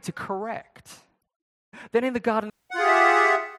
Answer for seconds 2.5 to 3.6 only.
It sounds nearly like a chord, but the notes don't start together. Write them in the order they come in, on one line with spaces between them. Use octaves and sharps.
F#5 F4 G#4 G4 E5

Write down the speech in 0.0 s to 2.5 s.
to correct. Then in the Garden